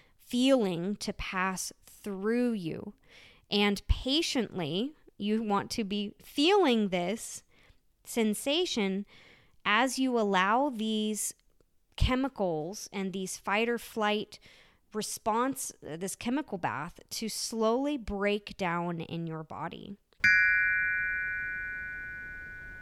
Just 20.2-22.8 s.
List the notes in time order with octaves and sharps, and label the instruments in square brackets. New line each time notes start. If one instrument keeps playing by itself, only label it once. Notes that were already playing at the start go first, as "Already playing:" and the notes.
[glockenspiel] F#6 G#6 A#6 C7 D7